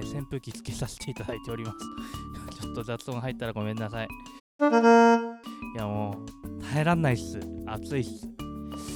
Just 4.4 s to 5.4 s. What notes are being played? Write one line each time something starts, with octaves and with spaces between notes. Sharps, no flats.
D4
A#3
A#3